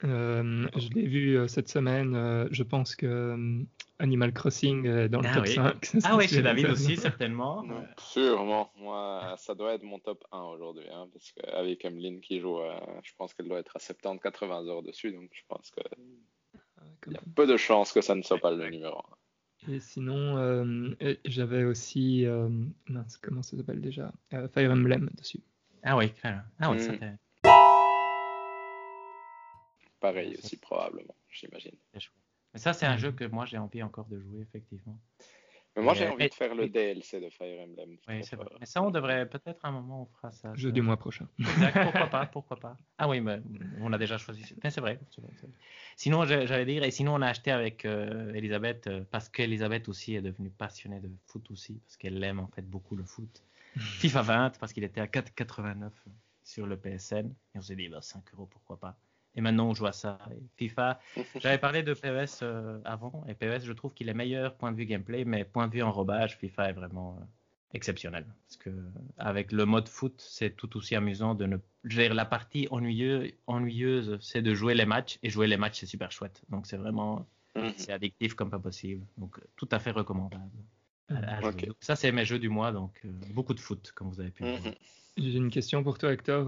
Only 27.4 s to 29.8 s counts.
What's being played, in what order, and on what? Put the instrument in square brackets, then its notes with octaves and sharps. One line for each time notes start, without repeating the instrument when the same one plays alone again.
[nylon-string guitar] G4 F5 G#5 [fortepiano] E5 A#5 B5